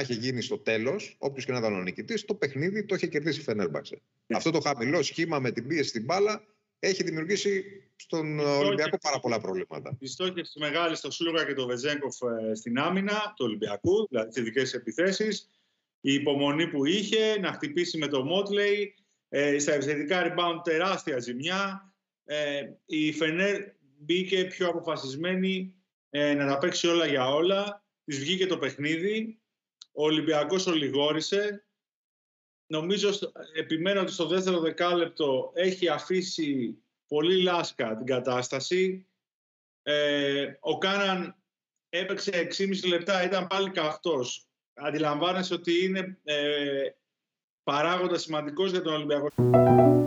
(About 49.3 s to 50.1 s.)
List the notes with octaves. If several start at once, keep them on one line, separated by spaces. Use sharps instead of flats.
B2
B3 E5
B2 G5
E5
D4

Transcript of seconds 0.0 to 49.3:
έχει γίνει στο τέλος, όποιος και να ήταν ο νικητής, το παιχνίδι το είχε κερδίσει η Φενέρμπαξε. Ναι. Αυτό το χαμηλό σχήμα με την πίεση στην μπάλα έχει δημιουργήσει στον Ολυμπιακό πάρα πολλά προβλήματα. Η στόχευση μεγάλη στο Σλούγα και το Βεζέγκοφ ε, στην άμυνα του Ολυμπιακού, δηλαδή τις ειδικές επιθέσεις. Η υπομονή που είχε να χτυπήσει με το Μότλεϊ. Ε, στα επιθετικά rebound τεράστια ζημιά. Ε, η Φενέρ μπήκε πιο αποφασισμένη ε, να τα παίξει όλα για όλα. Της βγήκε το παιχνίδι. Ο Ολυμπιακός ολιγόρησε. Νομίζω, επιμένω ότι στο δεύτερο δεκάλεπτο έχει αφήσει πολύ λάσκα την κατάσταση. Ε, ο Κάναν έπαιξε 6,5 λεπτά, ήταν πάλι καυτός. Αντιλαμβάνεσαι ότι είναι ε, παράγοντας σημαντικός για τον Ολυμπιακό